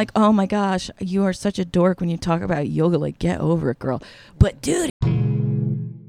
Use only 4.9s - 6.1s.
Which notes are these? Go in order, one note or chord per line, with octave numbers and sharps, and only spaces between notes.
A#2 C#3 E3 G#3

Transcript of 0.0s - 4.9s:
like, oh my gosh, you are such a dork when you talk about yoga. Like, get over it, girl. But dude,